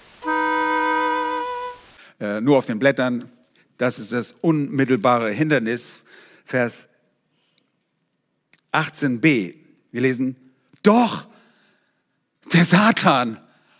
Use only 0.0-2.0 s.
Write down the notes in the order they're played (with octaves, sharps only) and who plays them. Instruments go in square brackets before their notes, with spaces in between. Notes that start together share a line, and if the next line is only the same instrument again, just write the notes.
[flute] D#4 [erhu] B4